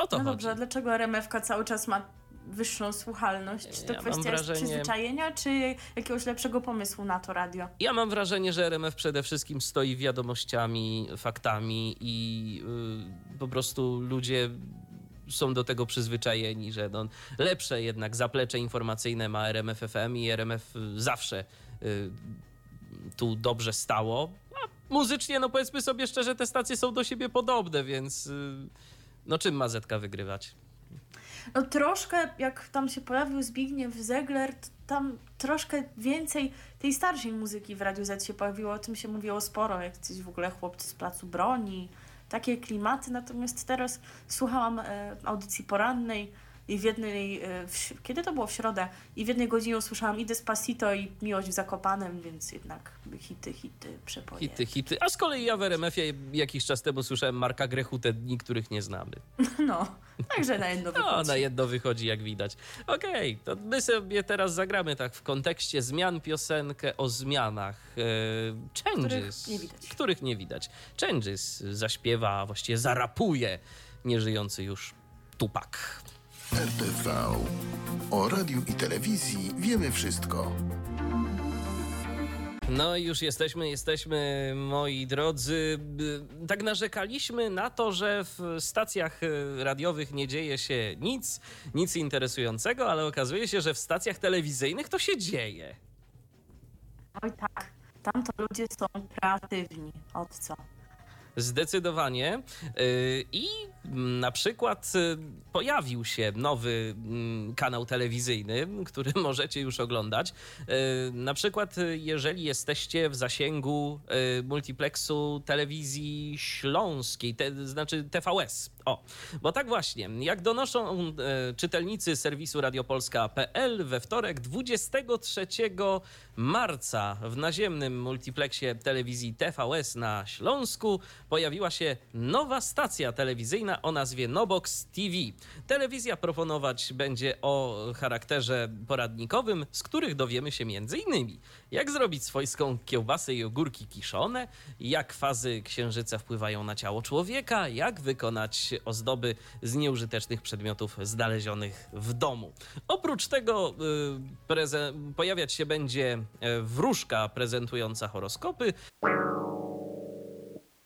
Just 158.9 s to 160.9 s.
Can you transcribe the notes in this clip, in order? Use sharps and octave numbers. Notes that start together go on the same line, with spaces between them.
G#2 D3 D#3 F#3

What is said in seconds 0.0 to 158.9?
o to No chodzi. dobrze, a dlaczego RMFK cały czas ma wyższą słuchalność? Czy to Ja kwestia wrażenie- przyzwyczajenia, czy jakiegoś lepszego pomysłu na to radio? Ja mam wrażenie, że RMF przede wszystkim stoi wiadomościami, faktami i y, po prostu ludzie są do tego przyzwyczajeni, że no, lepsze jednak zaplecze informacyjne ma RMF FM i RMF zawsze y, tu dobrze stało. A muzycznie, no powiedzmy sobie szczerze, te stacje są do siebie podobne, więc y, no czym ma Zetka wygrywać? No troszkę, jak tam się pojawił Zbigniew Zegler, tam troszkę więcej tej starszej muzyki w Radiu Z się pojawiło, o tym się mówiło sporo, jak coś w ogóle chłopcy z Placu Broni, takie klimaty, natomiast teraz słuchałam e, audycji porannej i w jednej, e, w, kiedy to było w środę, i w jednej godzinie usłyszałam i Despacito i Miłość w Zakopanem, więc jednak hity, hity, przepoje. Hity, hity. A z kolei ja w RMF-ie jakiś czas temu słyszałem Marka Grechu, te dni, których nie znamy. No, także na jedno No, wychodzi. na jedno wychodzi, jak widać. Okej, to my sobie teraz zagramy tak w kontekście zmian piosenkę o zmianach. E, changes. Których nie widać. Których nie widać. Changes zaśpiewa, właściwie zarapuje nieżyjący już Tupak. RTV. O radiu i telewizji wiemy wszystko. No i już jesteśmy, jesteśmy, moi drodzy. Y, Tak narzekaliśmy na to, że w stacjach y, radiowych nie dzieje się nic, nic interesującego, ale okazuje się, że w stacjach telewizyjnych to się dzieje. Oj tak, tam to ludzie są kreatywni. Od co? Zdecydowanie. Yy, I na przykład y, pojawił się nowy mm, kanał telewizyjny, który możecie już oglądać. Yy, Na przykład, y, jeżeli jesteście w zasięgu y, multiplexu telewizji śląskiej, te, znaczy TVS. O, bo tak właśnie, jak donoszą y, czytelnicy serwisu radiopolska.pl we wtorek 23 marca w naziemnym multiplexie telewizji TVS na Śląsku pojawiła się nowa stacja telewizyjna o nazwie Nobox TV. Telewizja proponować będzie o charakterze poradnikowym, z których dowiemy się m.in. jak zrobić swojską kiełbasę i ogórki kiszone, jak fazy księżyca wpływają na ciało człowieka, jak wykonać ozdoby z nieużytecznych przedmiotów znalezionych w domu. Oprócz tego y, pojawiać się będzie e, wróżka prezentująca horoskopy,